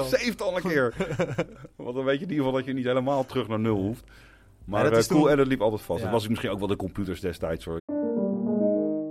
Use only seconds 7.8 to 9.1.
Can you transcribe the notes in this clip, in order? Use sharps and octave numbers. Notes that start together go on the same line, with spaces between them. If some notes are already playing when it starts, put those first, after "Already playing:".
D4
A#3
G3
A#2
G#3
D#4
D#3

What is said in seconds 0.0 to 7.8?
Save dan een keer. Want dan weet je in ieder geval dat je niet helemaal terug naar nul hoeft. Maar Ja, dat eh, is Cool toen- Edit liep altijd vast. Ja. Dat was misschien ook wel de computers destijds hoor.